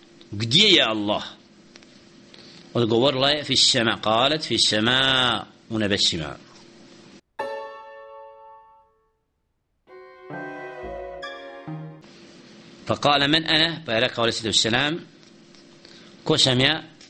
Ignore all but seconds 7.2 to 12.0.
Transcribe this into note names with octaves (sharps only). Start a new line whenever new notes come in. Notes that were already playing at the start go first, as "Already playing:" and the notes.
A4 C#5 A5 A6
F#4 C5
D3 F3 B4 D#5 E5 G5 G6
A1 C#5 F5
C#4 F4 G4 A#4 D6 G#6 A6
D#3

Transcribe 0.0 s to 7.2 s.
gdje je Allah odgovorila je fi sama qalat fi sama u nebesima